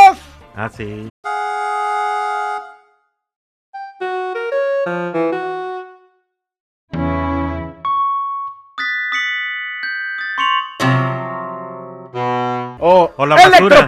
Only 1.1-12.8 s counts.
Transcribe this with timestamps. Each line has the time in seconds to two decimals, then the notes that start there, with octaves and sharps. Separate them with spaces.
1.25 G#4 F5 F#5
3.74 G5
4.01 F#4
4.35 A#4
4.52 C#5
4.86 F3
5.14 E3
5.32 F#4
6.93 E2 C#3 E3 C#4 E4
7.85 C#6
8.78 D#6 F#6 A6 B6
9.12 D#6 B6 C#7 F#7
9.83 G6
10.18 D#6 A6
10.38 C6 C#6 C#7 F7 F#7
10.80 C3 F3 F#3
12.15 B2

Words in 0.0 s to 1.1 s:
Ah, sí.